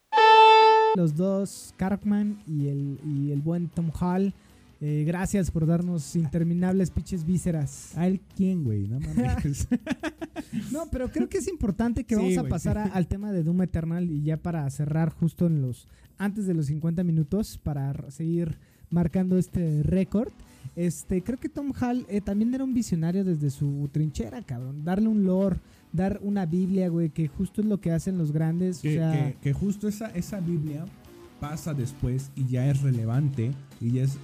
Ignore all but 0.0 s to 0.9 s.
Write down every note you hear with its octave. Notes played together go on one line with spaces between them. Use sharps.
A4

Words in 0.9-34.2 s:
los dos Cartman y el, y el buen Tom Hall. Eh, gracias por darnos interminables pinches vísceras. ¿A él quién, güey? No mames. No, pero creo que es importante que Sí, vamos a pasar a- al tema de Doom Eternal y ya para cerrar justo en los antes de los 50 minutos para seguir marcando este récord. Este, creo que Tom Hall eh, también era un visionario desde su trinchera, cabrón. Darle un lore, dar una Biblia, güey, que justo es lo que hacen los grandes. que, o sea, que- que justo esa, esa Biblia pasa después y ya es relevante y ya es